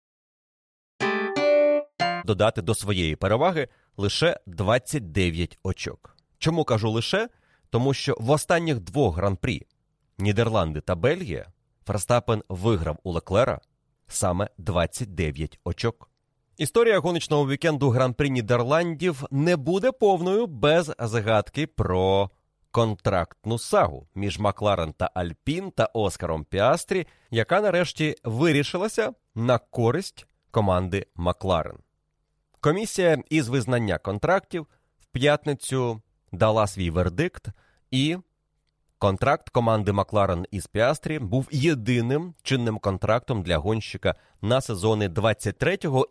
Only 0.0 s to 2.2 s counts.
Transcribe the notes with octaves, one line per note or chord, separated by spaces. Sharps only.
G#3 A3 G4
D4 F#4
F3 F5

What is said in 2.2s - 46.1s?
додати до своєї переваги лише 29 очок. Чому кажу лише? Тому що в останніх двох гран-прі Нідерланди та Бельгія Ферстапен виграв у Леклера саме 29 очок. Історія гоночного вікенду гран-прі Нідерландів не буде повною без загадки про контрактну сагу між Макларен та Альпін та Оскаром Піастрі, яка нарешті вирішилася на користь команди Макларен. Комісія із визнання контрактів в п'ятницю дала свій вердикт, і контракт команди Макларен із Піастрі був єдиним чинним контрактом для гонщика на сезони 23-го